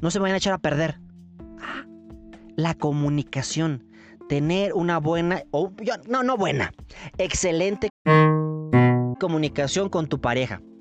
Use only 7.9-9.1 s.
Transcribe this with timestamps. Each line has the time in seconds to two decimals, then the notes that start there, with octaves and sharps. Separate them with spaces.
8.07 D#3
8.73 B2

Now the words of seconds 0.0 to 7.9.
No se me vayan a echar a perder. Ah, la comunicación. Tener una buena, o no, no buena, excelente